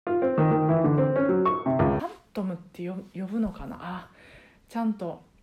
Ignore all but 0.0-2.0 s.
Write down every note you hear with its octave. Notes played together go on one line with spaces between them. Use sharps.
F4
C4
D#3
D#3
E3
D3
C4
C#4
F#3
C#6
C3
C#2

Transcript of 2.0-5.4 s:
「トム」って呼ぶのかな？あちゃんと